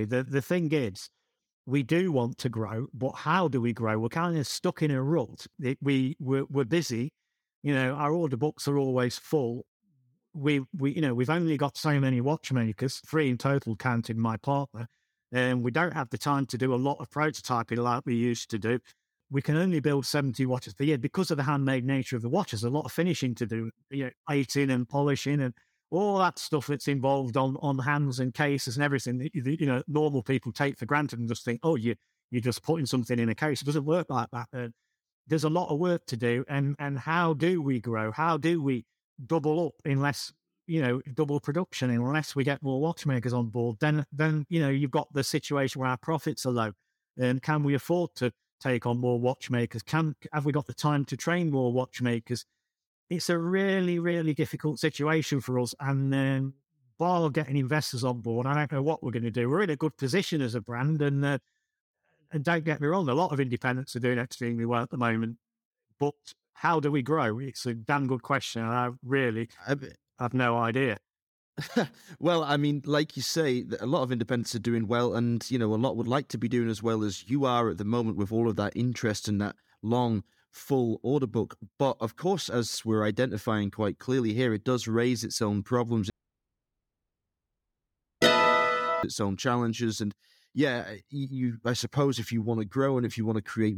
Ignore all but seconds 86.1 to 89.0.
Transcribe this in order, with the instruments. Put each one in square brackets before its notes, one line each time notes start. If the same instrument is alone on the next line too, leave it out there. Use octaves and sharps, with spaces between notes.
[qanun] B4 D#5 A5 [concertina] E5